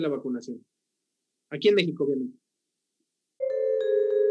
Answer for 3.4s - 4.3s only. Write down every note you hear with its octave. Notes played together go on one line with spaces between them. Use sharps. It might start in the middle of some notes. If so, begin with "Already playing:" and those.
Already playing: C5 C#5
A4
G#4
G#4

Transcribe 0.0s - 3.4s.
la vacunación? Aquí en México, obviamente.